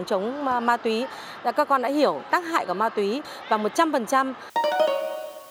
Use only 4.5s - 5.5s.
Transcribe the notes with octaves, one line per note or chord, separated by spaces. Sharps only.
A#5
D5
F#5
D#5
C#5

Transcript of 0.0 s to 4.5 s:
chống ma, ma túy. Đã các con đã hiểu tác hại của ma túy và 100%